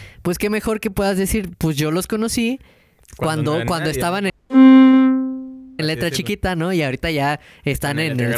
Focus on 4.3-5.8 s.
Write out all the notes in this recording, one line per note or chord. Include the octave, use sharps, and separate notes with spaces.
C4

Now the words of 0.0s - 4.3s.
pues qué mejor que puedas decir, pues yo los conocí Cuando cuando, no eran cuando nadie, estaban ¿no?